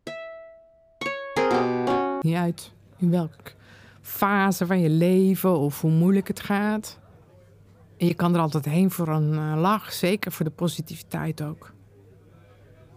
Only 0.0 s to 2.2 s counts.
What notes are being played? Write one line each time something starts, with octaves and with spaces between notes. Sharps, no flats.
E5
C#5 C#6
C4 G#4 A#4
B2 G4
C#4 F#4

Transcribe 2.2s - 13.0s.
niet uit in welke fase van je leven of hoe moeilijk het gaat. En je kan er altijd heen voor een uh, lach, zeker voor de positiviteit ook.